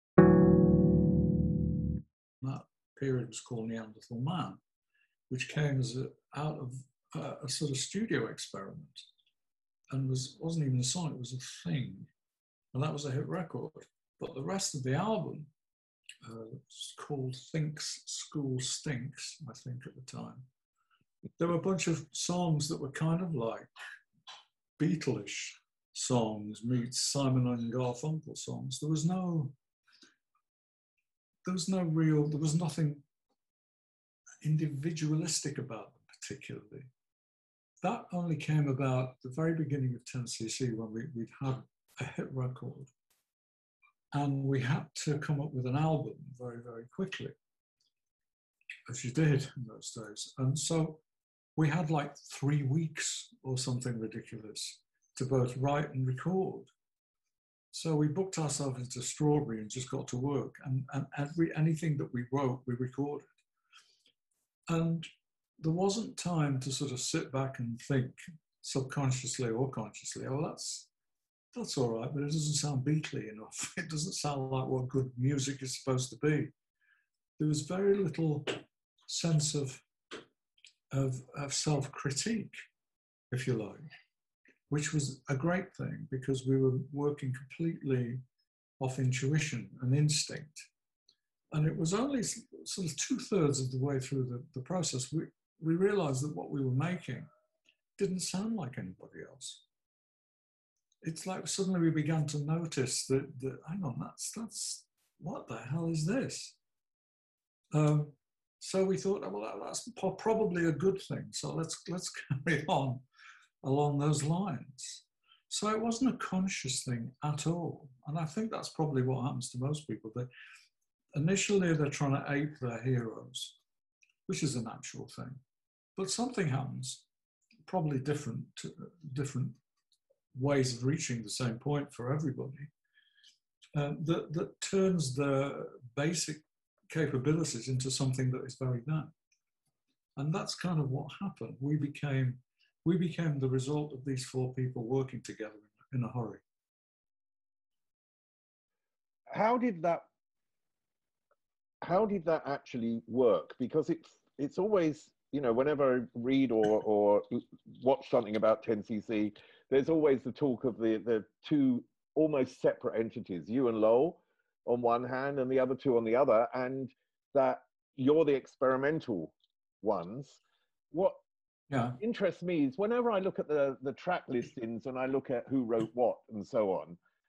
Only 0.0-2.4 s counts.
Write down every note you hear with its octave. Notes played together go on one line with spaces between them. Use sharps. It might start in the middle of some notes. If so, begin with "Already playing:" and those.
D#1 D2 E3 F#3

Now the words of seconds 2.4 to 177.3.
that period was called Neanderthal Man, which came as a, out of a, sort of studio experiment and was, wasn't even a song, it was a thing. And that was a hit record. But the rest of the album uh, was called Thinks School Stinks, I think, at the time. There were a bunch of songs that were kind of like Beatlish songs meets Simon and Garfunkel songs. There was no, there was no real, there was nothing individualistic about them particularly. That only came about the very beginning of 10cc when we, we'd had a hit record and we had to come up with an album very, very quickly, as you did in those days. And so we had like three weeks or something ridiculous to both write and record. So we booked ourselves into Strawberry and just got to work. And, and every, anything that we wrote, we recorded. And there wasn't time to sort of sit back and think subconsciously or consciously, oh, that's that's all right, but it doesn't sound Beatly enough. It doesn't sound like what good music is supposed to be. There was very little sense of, of, of self critique, if you like, which was a great thing because we were working completely off intuition and instinct. And it was only sort of two thirds of the way through the, the process we, we realized that what we were making didn't sound like anybody else it's like suddenly we began to notice that, that hang on, that's that's what the hell is this? Um, so we thought, well, that's probably a good thing. So let's let's carry on along those lines. So it wasn't a conscious thing at all, and I think that's probably what happens to most people. That initially they're trying to ape their heroes, which is a natural thing, but something happens, probably different different ways of reaching the same point for everybody uh, that, that turns the basic capabilities into something that is very bad. And that's kind of what happened. We became, we became the result of these four people working together in, in a hurry. How did that? How did that actually work? Because it's it's always you know, whenever I read or, or watch something about 10cc, there's always the talk of the, the two almost separate entities, you and Lol on one hand and the other two on the other, and that you're the experimental ones. What yeah. interests me is whenever I look at the, the track listings and I look at who wrote what and so on,